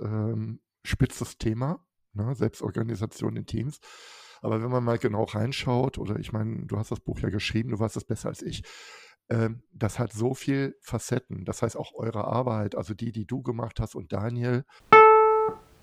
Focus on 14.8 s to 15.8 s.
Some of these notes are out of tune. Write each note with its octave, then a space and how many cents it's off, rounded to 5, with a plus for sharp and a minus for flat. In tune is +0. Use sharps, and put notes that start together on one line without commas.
A4 -10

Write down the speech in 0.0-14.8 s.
ähm, spitzes Thema ne? Selbstorganisation in Teams. Aber wenn man mal genau reinschaut, oder ich meine, du hast das Buch ja geschrieben, du weißt es besser als ich, ähm, das hat so viel Facetten. Das heißt auch eure Arbeit, also die, die du gemacht hast und Daniel